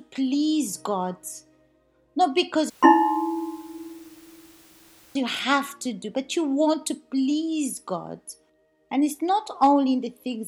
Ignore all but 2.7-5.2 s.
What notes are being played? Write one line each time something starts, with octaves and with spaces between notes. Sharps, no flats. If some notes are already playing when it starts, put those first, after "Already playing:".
D#4 E4 C6